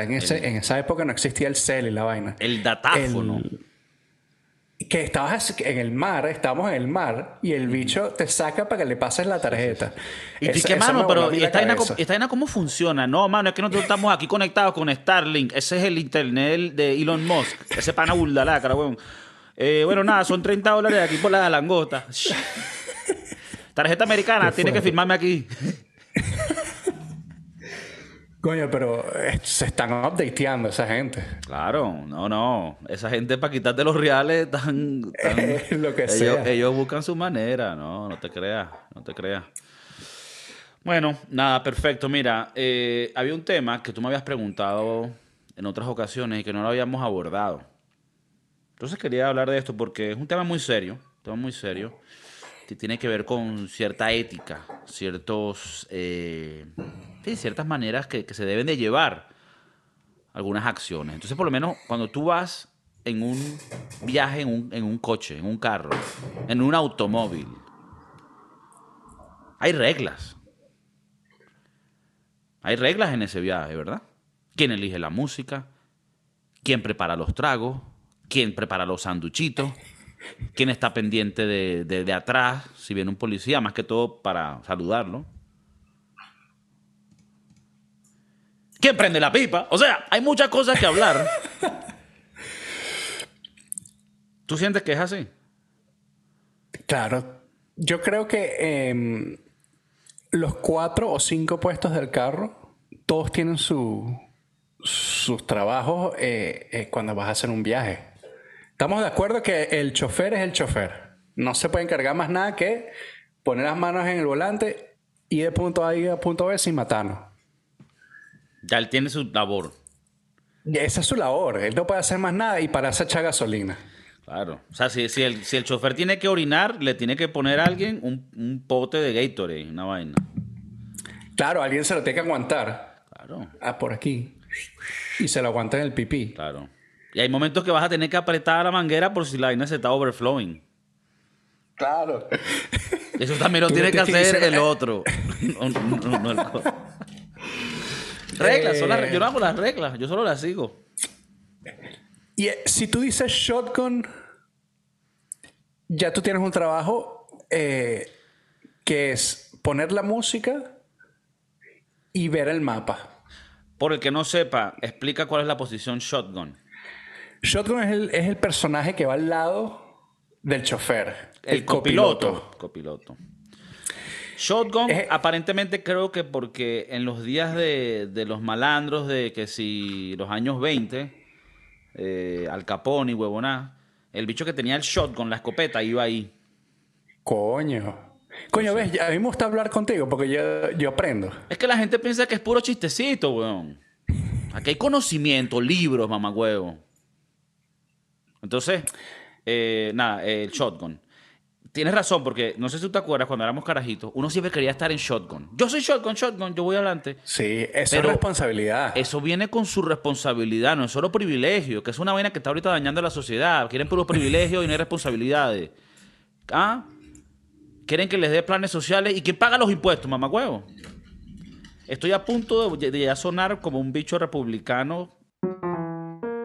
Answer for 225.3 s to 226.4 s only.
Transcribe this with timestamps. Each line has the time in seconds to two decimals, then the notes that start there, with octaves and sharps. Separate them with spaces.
225.43 F#3
225.63 F3
225.73 E3
226.23 A#3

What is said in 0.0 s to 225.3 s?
En, ese, en esa época no existía el cel y la vaina. El datáfono. Que estabas en el mar, estábamos en el mar, y el bicho te saca para que le pases la tarjeta. Y tú, Eso- ¿qué, eso me mano? Pero mí ¿y la esta vaina, cómo- esta vaina cómo funciona? No, mano, es que nosotros estamos aquí conectados con Starlink. Ese es el internet de Elon Musk. Ese pana burdalácara, weón. Eh, bueno, nada, son 30 dólares aquí por la langota. Tarjeta americana, tiene que firmarme aquí. Coño, pero eh, se están updateando esa gente. Claro, no, no. Esa gente para quitarte los reales están... están- Lo que ellos, sea. ellos buscan su manera, no, no te creas, no te creas. Bueno, nada, perfecto. Mira, eh, había un tema que tú me habías preguntado en otras ocasiones y que no lo habíamos abordado. Entonces quería hablar de esto porque es un tema muy serio, un tema muy serio, que tiene que ver con cierta ética, ciertos, eh, sí, ciertas maneras que, se deben de llevar algunas acciones. Entonces, por lo menos, cuando tú vas en un viaje, en un, en un coche, en un carro, en un automóvil, hay reglas. Hay reglas en ese viaje, ¿verdad? ¿Quién elige la música? ¿Quién prepara los tragos? ¿Quién prepara los sanduchitos? ¿Quién está pendiente de, de- atrás? Si viene un policía, más que todo para saludarlo. ¿Quién prende la pipa? O sea, hay muchas cosas que hablar. ¿Tú sientes que es así? Claro. Yo creo que em, los cuatro o cinco puestos del carro, todos tienen su, sus trabajos eh, eh, cuando vas a hacer un viaje. Estamos de acuerdo que el chofer es el chofer. No se puede encargar más nada que poner las manos en el volante y de punto A a punto B sin matarnos. Ya él tiene su labor. Esa es su labor. Él no puede hacer más nada y para echar gasolina. Claro. O sea, si, si, el, si el chofer tiene que orinar, le tiene que poner a alguien un, un pote de Gatorade, una vaina. Claro, alguien se lo tiene que aguantar. Claro, Ah, por aquí. Y se lo aguanta en el pipí. claro. Y hay momentos que vas a tener que apretar la manguera por si la vaina se está overflowing. Claro. Eso también lo tiene que tienes que hacer el otro. No, no, no, no, el co- reglas, son las re- yo no hago las reglas, yo solo las sigo. Y eh, si tú dices shotgun, ya tú tienes un trabajo eh, que es poner la música y ver el mapa. Por el que no sepa, explica cuál es la posición shotgun. Shotgun es el, es el personaje que va al lado del chofer. El, copiloto. Copiloto. Shotgun, aparentemente creo que porque en los días de, de los malandros de que si los años 20, eh, Al Capone y huevoná, el bicho que tenía el shotgun, la escopeta, iba ahí. Coño. Coño, ves, ya- a mí me gusta hablar contigo porque yo, yo aprendo. Es que la gente piensa que es puro chistecito, weón. Aquí hay conocimiento, libros, mamagüevo. Entonces, eh, nada, el shotgun. tienes razón, porque no sé si tú te acuerdas cuando éramos carajitos, uno siempre quería estar en shotgun. Yo soy shotgun, shotgun, yo voy adelante. Sí, eso es responsabilidad. Eso viene con su responsabilidad, no es solo privilegio, que es una vaina que está ahorita dañando a la sociedad. Quieren puros privilegios y no hay responsabilidades. ¿Ah? Quieren que les dé planes sociales y que paga los impuestos, mamagüevo. Estoy a punto de, de ya sonar como un bicho republicano.